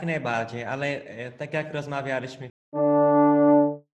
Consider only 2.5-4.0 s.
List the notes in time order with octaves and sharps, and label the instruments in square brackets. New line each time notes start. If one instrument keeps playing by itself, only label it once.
[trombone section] D3 D4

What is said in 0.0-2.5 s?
najbardziej, ale e, tak jak rozmawialiśmy